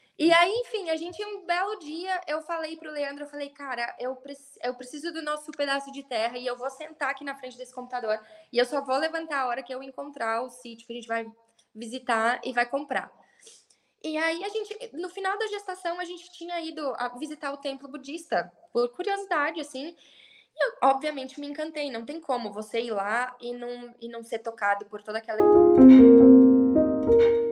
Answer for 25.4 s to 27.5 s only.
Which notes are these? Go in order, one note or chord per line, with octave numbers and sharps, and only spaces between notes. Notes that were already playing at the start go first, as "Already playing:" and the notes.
Already playing: D#4 F4 G#4
F4
C4
A#3
C4
D#4
A#4